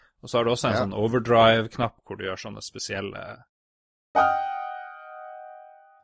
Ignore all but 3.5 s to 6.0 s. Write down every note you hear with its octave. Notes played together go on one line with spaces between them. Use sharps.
D#5 F#5 G5 D#6 F6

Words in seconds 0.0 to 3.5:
Og så har du også en Ja. sånn overdrive-knapp hvor du gjør sånne spesielle,